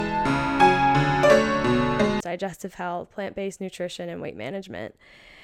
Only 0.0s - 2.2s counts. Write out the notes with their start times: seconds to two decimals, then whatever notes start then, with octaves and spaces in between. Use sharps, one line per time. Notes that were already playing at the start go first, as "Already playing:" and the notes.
Already playing: E3 G#3 A5
0.25 C#3
0.59 F#3 G#5
0.95 D3
1.23 D5
1.30 A3 C#5
1.64 B2
1.99 G#3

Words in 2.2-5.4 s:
digestive health, plant based nutrition, and weight management.